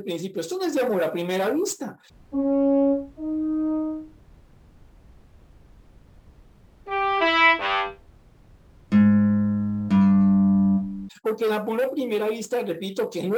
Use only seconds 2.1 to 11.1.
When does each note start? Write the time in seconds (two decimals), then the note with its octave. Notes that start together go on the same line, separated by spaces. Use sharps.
2.33 C#4
3.18 D#4
6.87 G4
7.20 E4
7.58 G2
8.92 G#2
9.90 G2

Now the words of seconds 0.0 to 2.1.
principio. Esto no es de amor a primera vista,